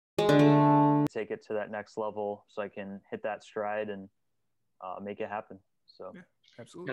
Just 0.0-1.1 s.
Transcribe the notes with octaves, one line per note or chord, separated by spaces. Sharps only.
G#3
D3
A3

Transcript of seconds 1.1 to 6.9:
take it to that next level so I can hit that stride and uh, make it happen. So yeah, absolutely.